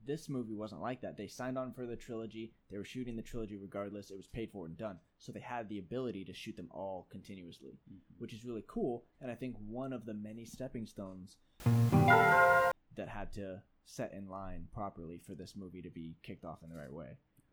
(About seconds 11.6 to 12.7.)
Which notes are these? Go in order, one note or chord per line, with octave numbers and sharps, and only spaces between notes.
A#2
G2 B2 D#3 G3
A4 A#4 F5 B5
A#4 C5